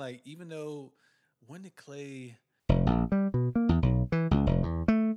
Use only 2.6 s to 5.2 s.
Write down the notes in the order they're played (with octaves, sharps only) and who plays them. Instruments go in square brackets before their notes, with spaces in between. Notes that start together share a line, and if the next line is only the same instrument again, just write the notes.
[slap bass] F1
A#1
G3
B2
A#3
E2
B1
E3
C#2
F1
E2
A3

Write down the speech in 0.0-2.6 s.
Like even though when did Klay